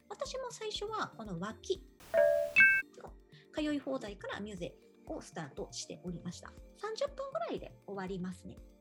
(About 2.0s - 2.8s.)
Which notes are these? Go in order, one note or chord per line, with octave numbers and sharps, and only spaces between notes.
D5 E5
G6 C#7 E7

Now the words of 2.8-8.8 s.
の通い放題からミュゼをスタートしておりました。30分ぐらいで終わりますね。